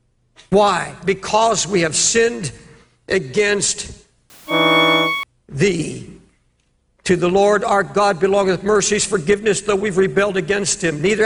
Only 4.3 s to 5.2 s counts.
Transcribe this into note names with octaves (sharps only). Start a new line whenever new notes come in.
E3 D4 D#4 C#6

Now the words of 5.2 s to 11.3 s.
thee. To the Lord our God belongeth mercies, forgiveness, though we've rebelled against him. Neither